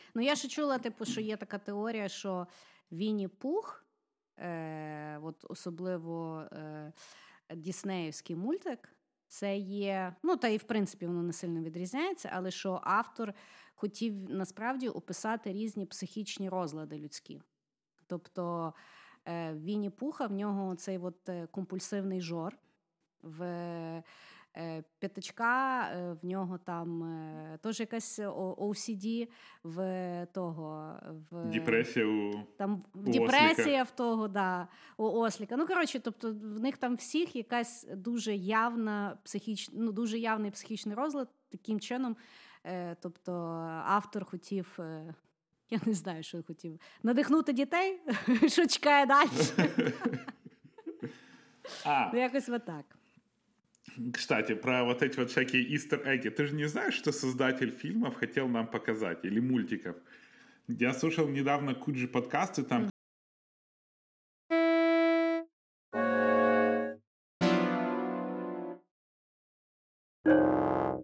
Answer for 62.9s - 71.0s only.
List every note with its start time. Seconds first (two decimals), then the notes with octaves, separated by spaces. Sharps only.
64.51 E4
65.94 G#2 A#3 F#4 C#5
67.41 F3 F#3 B3 D4 E4 F4
70.26 C2 F2 D#4 C5 C#5